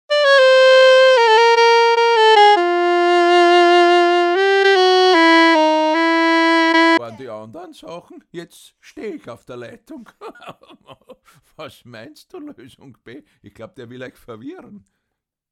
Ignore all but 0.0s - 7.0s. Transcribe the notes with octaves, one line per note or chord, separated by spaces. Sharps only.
D5
C#5
C5
A#4
A4
A#4
A#4
A#4
A4
G#4
F4
G4
G4
F#4
E4
D#4
E4
E4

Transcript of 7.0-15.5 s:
waren die anderen Sachen? Jetzt stehe ich auf der Leitung. Was meinst du, Lösung B? Ich glaube, der will euch verwirren.